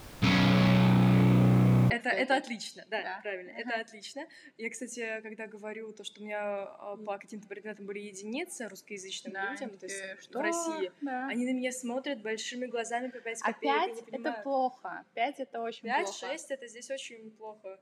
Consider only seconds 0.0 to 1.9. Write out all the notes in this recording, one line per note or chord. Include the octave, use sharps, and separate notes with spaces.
B1 C#4